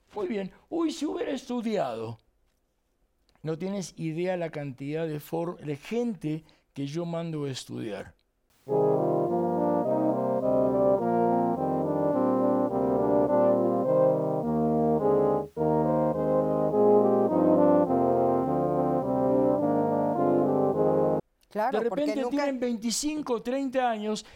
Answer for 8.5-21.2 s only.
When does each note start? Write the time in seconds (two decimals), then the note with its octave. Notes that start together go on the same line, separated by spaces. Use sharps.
8.69 C3 D#3 G3 G#4
8.98 F4
9.26 G2 F3 A#3
9.54 D4
9.83 C3 G3 A#3 D#4
10.12 C5
10.41 D2 C3 G3 C4 D#5
10.69 D5
10.98 A#2 F3 A#3 A#4
11.27 C4
11.55 F2 D#3 G3 C4
11.84 D4
12.13 A#2 G3 C4
12.41 D4
12.69 D2 C3 G3 A#3 C4
12.99 D4
13.27 A#2 G3 C4 D4
13.56 F4
13.85 C3 D#3 G3 C5
14.42 D#2 D#3 A#3
14.99 D#2 D3 G#3 C4 G#4
15.56 D#2 D#3 A#3 A#4
15.86 C5
16.14 D#2 D#3 G#3 C4 C5
16.43 D#5
16.71 A#2 G#3 C4 G#4
17.00 G4
17.29 G2 F3 C4 D#4
17.57 D4
17.86 F2 C3 F3 A#3 C4
18.14 C4
18.43 D2 D3 F3
18.72 C4
19.01 D2 C3 G3 C4
19.29 D4
19.58 G#2 D#3 A#3 D4
19.87 D4
20.15 G2 D3 G#3 C4 F4
20.44 G4
20.72 F2 D#3 G#3 C4 G#4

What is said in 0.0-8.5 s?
Muy bien, uy, si hubiera estudiado. No tienes idea la cantidad de, for- de gente que yo mando a estudiar.